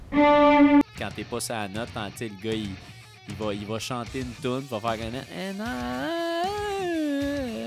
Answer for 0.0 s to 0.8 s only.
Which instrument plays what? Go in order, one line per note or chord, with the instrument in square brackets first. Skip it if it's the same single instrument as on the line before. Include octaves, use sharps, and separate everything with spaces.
[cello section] D4